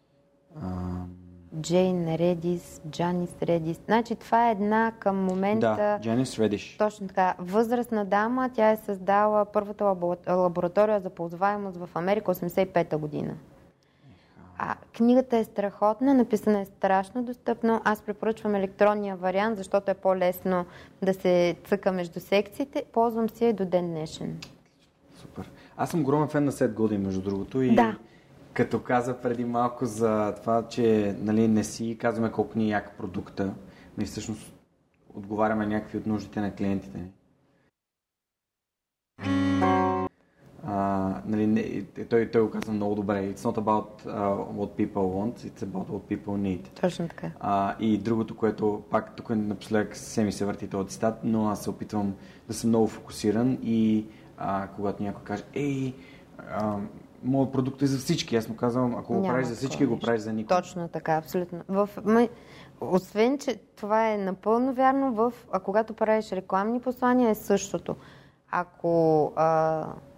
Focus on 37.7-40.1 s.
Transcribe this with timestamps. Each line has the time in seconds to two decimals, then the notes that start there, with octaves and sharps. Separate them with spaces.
39.19 G2 C#4
39.61 F#3 C5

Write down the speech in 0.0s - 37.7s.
Um... Джейн Редис, Джанис Редис. Значи това е една към момента... Да, Джанис Редиш. Точно така. Възрастна дама, тя е създала първата лаборатория за ползваемост в Америка 85-та година. А, книгата е страхотна, написана е страшно достъпно. Аз препоръчвам електронния вариант, защото е по-лесно да се цъка между секциите. Ползвам си я и до ден днешен. Супер. Аз съм огромен фен на Сет Годин, между другото. И... Да като каза преди малко за това, че нали, не си казваме колко ни е як продукта, ми всъщност отговаряме някакви от нуждите на клиентите ни.